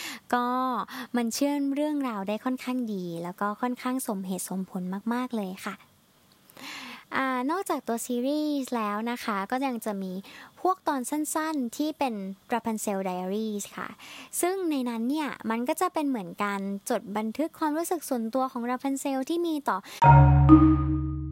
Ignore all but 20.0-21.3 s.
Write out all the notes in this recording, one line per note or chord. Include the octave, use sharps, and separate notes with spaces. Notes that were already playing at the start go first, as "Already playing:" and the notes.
D2 C#3 A#5
D#4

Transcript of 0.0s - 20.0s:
ก็ก็มันเชื่อมเรื่องราวได้ค่อนข้างดี แล้วก็ค่อนข้างสมเหตุสมผลมาก ๆเลยค่ะอนอกจากตัวซีรีส์แล้วนะคะ ก็ยังจะมีพวกตอนสั้นๆที่เป็น Rapunzel Diaries ค่ะ ซึ่งในนั้นเนี่ย มันก็จะเป็นเหมือนการจดบันทึกความรู้สึกส่วนตัวของ Rapunzel ที่มีต่อ